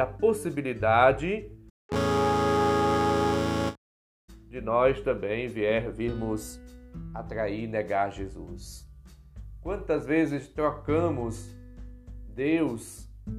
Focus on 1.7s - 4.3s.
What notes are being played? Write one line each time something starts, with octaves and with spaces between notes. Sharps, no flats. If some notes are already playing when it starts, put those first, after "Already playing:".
E2 A2 C#4 G#4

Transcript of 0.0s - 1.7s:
possibilidade